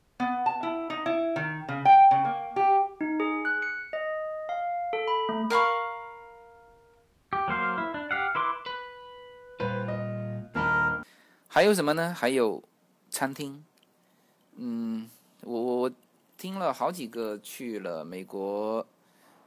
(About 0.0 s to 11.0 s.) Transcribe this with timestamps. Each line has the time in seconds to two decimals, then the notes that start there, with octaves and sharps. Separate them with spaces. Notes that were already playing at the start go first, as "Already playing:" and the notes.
0.20 B3
0.46 A5
0.63 E4
0.90 D#4
1.06 E4
1.36 D#3
1.68 C#3
1.85 G5
2.11 C#3
2.25 A#3
2.56 G4
3.01 D#4
3.20 G#4
3.45 F#6
3.62 C#7
3.93 D#5
4.49 F5
4.93 A4
5.08 B5
5.29 A3
5.50 A#4 F5 B5 C#6
7.33 G4
7.48 F#3 A#3 C5 F5
7.78 E4
7.94 D4
8.11 G4 F5 F#5
8.35 E4 B4 C6 D6
8.66 B4
9.60 A#2 G3 F4 B4 C5
9.88 D#5
10.55 D#1 A#3 D4 A#4 D#5 A5 B5